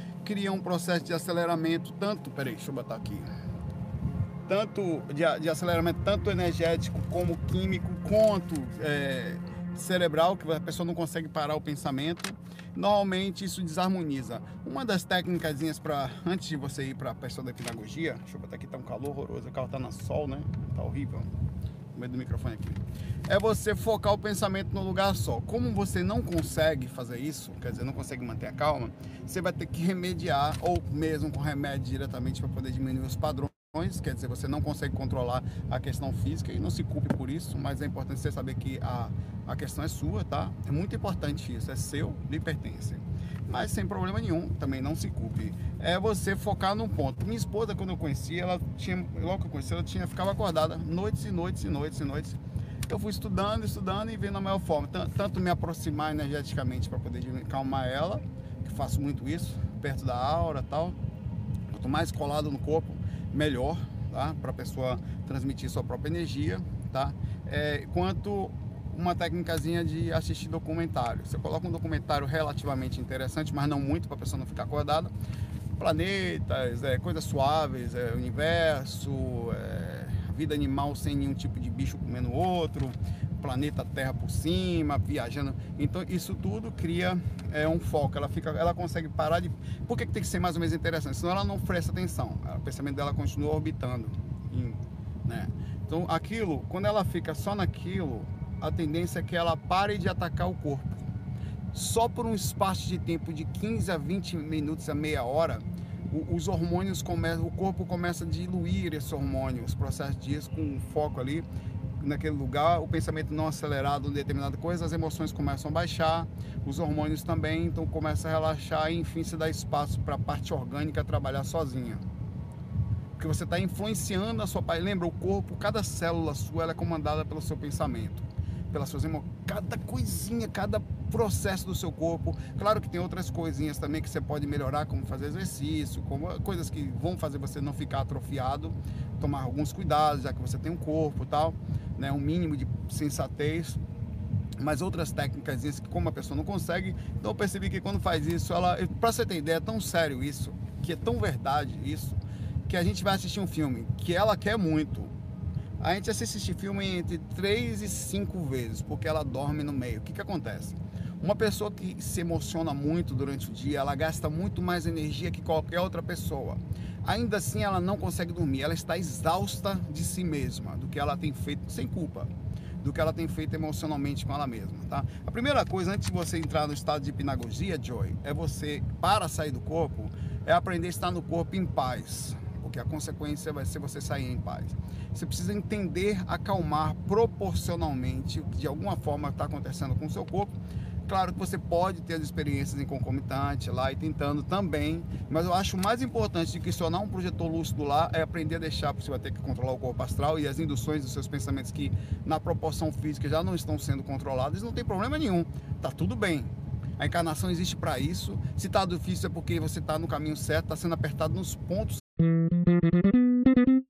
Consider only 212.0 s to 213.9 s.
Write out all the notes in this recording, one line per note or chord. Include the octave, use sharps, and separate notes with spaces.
E3
F3
F3
E3
F3
G3
B3
C4
B3
C4